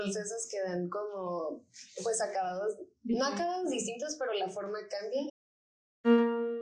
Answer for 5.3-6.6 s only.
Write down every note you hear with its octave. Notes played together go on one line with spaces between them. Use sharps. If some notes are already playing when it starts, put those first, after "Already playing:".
A#3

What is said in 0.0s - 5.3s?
procesos que dan como, pues acabados, no acabados distintos, pero la forma cambia.